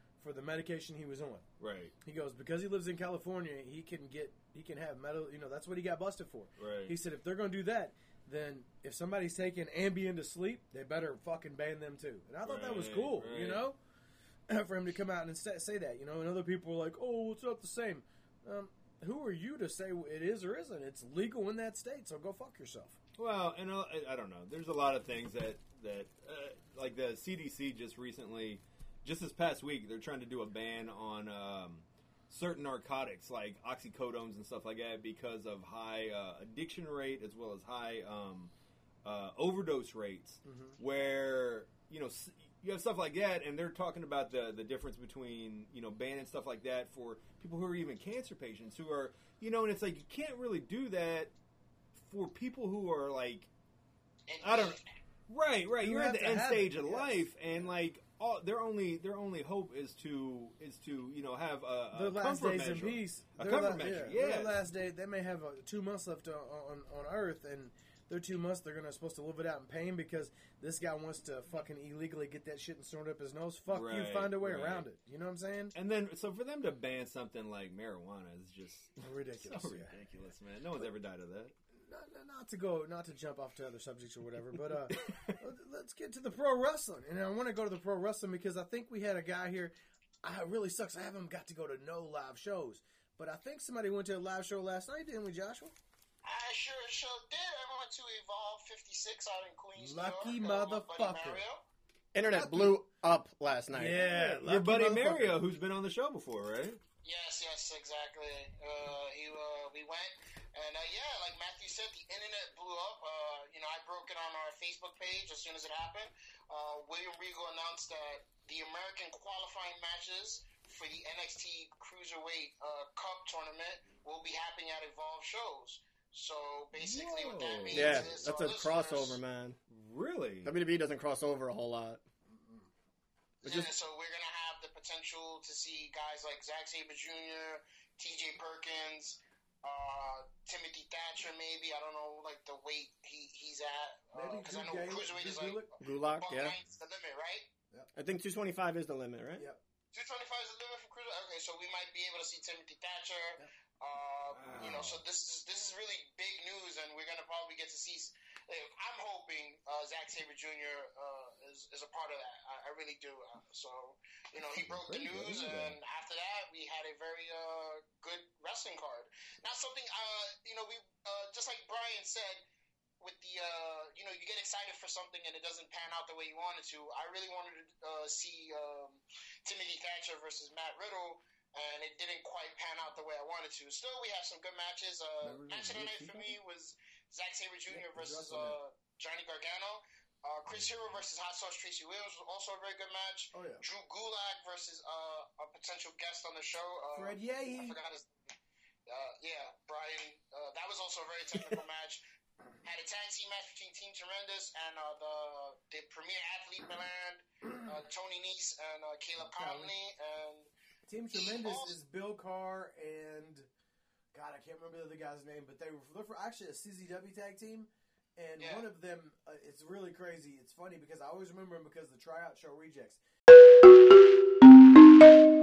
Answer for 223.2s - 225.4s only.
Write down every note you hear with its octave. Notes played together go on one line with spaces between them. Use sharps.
B4
F#4
G4
C4
D#4
D#5